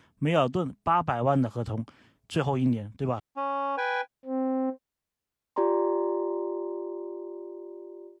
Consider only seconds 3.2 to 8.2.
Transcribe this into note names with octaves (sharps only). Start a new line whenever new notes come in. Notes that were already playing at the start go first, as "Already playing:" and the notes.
C#4
B4 G5 G#5
C4
F4 G4 D5 G#5 A#5 C6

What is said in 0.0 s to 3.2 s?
梅尔顿八百万的合同，最后一年，对吧？